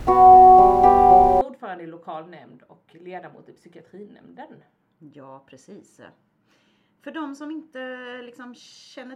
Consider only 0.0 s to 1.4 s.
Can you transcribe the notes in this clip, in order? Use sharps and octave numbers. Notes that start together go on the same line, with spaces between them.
B3 F#4
B3
G3
B3 G4
F#3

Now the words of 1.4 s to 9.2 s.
ordförande i lokal nämnd och ledamot i psykiatrinämnden. Ja, precis. För de som inte liksom känner